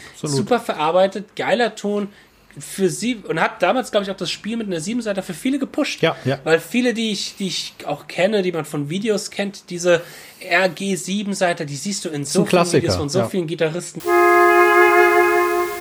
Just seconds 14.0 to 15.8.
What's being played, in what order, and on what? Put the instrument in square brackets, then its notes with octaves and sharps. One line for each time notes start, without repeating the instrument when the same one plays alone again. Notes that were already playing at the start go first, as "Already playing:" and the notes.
[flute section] F4 G#4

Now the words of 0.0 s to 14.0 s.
Absolut. Super verarbeitet, geiler Ton für sie und hat damals, glaube ich, auch das Spiel mit einer 7-Seiter für viele gepusht. Ja, ja. Weil viele, die ich, die ich auch kenne, die man von Videos kennt, diese RG 7-Seiter, die siehst du in so vielen Videos von so ja. Mhm. vielen Gitarristen.